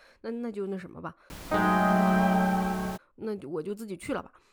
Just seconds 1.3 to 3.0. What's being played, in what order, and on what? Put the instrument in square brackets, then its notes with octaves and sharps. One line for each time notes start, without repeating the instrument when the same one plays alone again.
[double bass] F#3 A3 [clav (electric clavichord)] G#3 D#4 [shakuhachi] G5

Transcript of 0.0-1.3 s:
那那就那什么吧，